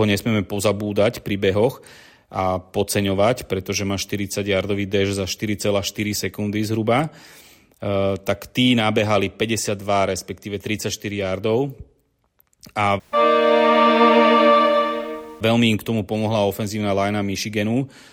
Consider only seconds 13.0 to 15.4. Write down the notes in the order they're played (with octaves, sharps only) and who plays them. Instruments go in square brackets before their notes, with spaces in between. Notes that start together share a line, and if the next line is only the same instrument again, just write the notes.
[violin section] A#3 D#4 [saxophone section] D5